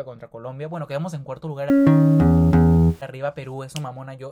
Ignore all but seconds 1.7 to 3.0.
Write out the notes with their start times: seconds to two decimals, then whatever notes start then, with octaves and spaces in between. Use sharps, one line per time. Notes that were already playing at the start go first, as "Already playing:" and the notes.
Already playing: C#4
1.87 D#3
2.20 E2
2.53 E2